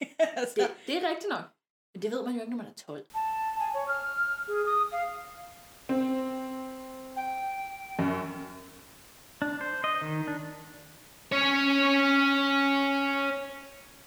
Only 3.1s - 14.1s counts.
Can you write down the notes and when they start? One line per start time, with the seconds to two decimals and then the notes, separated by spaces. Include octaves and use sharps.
3.15 A5
3.60 G#5
3.74 C#5
3.88 F6
4.48 G#4
4.66 D#6
4.92 F5
5.89 C4
7.16 G5
7.99 F#2
9.42 D4
9.61 C5
9.84 D#5
10.02 D#3
10.27 D4
11.32 C#4 C#5